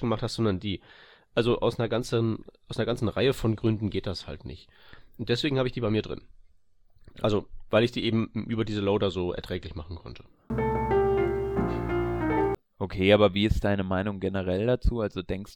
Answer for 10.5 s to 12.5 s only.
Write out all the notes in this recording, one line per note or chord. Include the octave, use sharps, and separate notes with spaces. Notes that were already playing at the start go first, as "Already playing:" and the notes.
Already playing: C2 A#2 A3
A4
A4
G4
F4
G4
A#1 A#2 F3 F4
F4
D#4
A4
G4